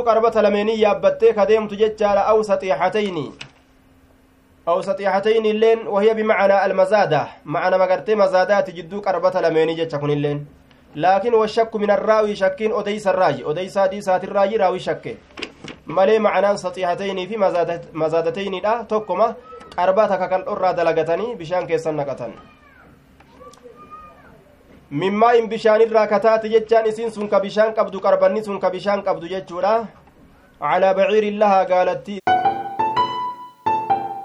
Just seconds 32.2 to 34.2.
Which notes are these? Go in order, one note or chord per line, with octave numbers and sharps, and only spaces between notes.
F#5
G5
A5
B5
A5
G5